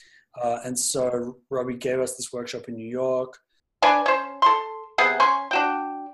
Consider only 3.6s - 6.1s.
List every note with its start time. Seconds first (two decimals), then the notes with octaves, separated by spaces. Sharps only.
3.82 D4 B4 D5 G#5
4.06 C#4 C5
4.42 A4 C6
4.98 C3 B3 G#4 F#5
5.20 C#4 G#5 C6
5.51 D4 F#4 G5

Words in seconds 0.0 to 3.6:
uh, and so robbie gave us this workshop in new york